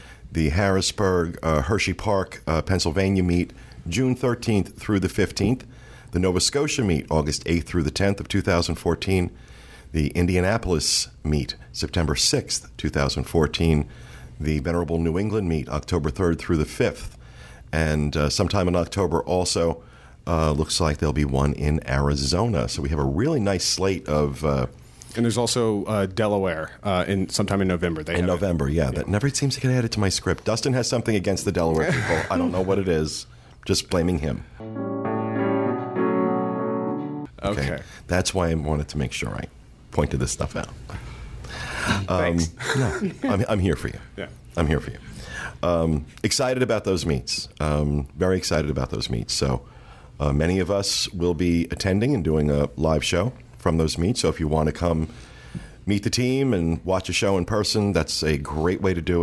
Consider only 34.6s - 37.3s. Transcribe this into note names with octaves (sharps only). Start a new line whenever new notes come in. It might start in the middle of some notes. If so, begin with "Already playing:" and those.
Already playing: A2
G3 C#4
A2
G3 C#4
B2
F#3 A3 C#4
B2
F#3 A3 C#4
D3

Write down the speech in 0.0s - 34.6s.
The Harrisburg, uh, Hershey Park, uh, Pennsylvania meet, June 13th through the 15th. The Nova Scotia meet, August 8th through the 10th of 2014. The Indianapolis meet, September 6th, 2014. The Venerable New England meet, October 3rd through the 5th. And uh, sometime in October also uh, looks like there'll be one in Arizona. So we have a really nice slate of. Uh, And there's also uh, Delaware uh, in sometime in November. They in. November, yeah, that never seems to get added to my script. Dustin has something against the Delaware people. I don't know what it is. Just blaming him.